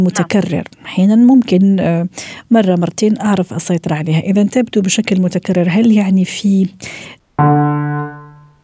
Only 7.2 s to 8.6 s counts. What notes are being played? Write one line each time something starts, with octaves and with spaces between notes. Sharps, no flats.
D3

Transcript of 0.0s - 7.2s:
متكرر. أحيانا ممكن آه، مرة مرتين أعرف أسيطر عليها. إذا انتابته بشكل متكرر هل يعني في